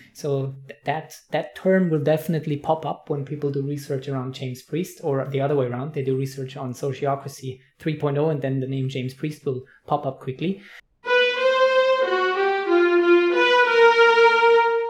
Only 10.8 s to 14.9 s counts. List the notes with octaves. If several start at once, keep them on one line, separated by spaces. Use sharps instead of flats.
B4
C5
F#4
G4
F4
F4
B4
A#4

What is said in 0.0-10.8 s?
So th- that that term will definitely pop up when people do research around James Priest, or the other way around, they do research on Sociocracy 3.0, and then the name James Priest will pop up quickly.